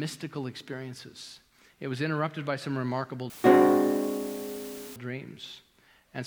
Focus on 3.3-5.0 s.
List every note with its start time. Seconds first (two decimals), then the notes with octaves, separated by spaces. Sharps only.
3.44 G#3 C4 D4 F#4